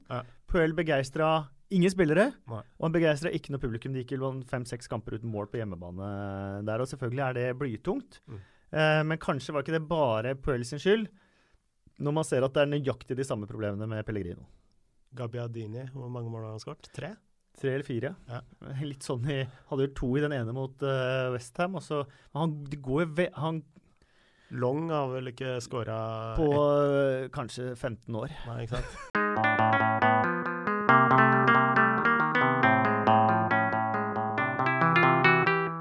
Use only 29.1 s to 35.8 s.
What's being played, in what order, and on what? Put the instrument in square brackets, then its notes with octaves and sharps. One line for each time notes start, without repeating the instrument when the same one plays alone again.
[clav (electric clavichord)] G#3 D#4
A2
D4
A2
C#4
A2
A2 B3
F3
F3
G#3
C3 A#3
C3
A3
G3
A#3
C3
G3 A3
D#3
A#3
D#3
B3
C3
A2 C4
G#3
A2
F3
A2 C#4
A2
G#3
A2
C3 D4
C3
E4
E3
F4
C3
E3 F#4
E3 G4